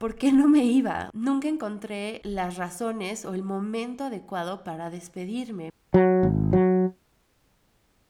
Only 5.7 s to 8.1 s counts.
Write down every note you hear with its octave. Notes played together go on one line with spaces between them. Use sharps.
F#3
G#1
F#3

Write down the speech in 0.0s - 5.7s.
¿Por qué no me iba? Nunca encontré las razones o el momento adecuado para despedirme.